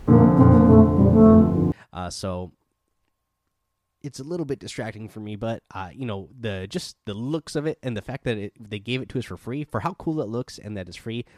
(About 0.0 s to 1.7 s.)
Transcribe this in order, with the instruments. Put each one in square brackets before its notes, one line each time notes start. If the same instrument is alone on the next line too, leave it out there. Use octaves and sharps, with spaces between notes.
[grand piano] F1 F2 D3 [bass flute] A#3
[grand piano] F1 F2 D3 [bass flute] C4
[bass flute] A#3
[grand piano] F1 F2 D3 [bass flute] A3
[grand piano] F1 F2 D3 [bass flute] G3
[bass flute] A3
[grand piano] G1 F2 D3 F3
D3 F3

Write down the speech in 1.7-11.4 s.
Uh, so it's a little bit distracting for me, but uh, you know the just the looks of it and the fact that it, they gave it to us for free for how cool it looks and that it's free.